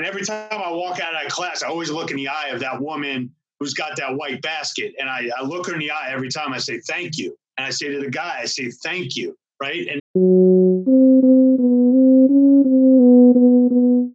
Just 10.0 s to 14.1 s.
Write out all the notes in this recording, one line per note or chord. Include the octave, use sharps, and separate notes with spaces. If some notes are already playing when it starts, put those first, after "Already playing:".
F#3
C4
C4
B3
C4
C#4
C4
B3
B3
B3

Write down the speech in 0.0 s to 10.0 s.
every time i walk out of that class i always look in the eye of that woman who's got that white basket. And i, I look her in the eye every time i say thank you. And i say to the guy i say thank you right? And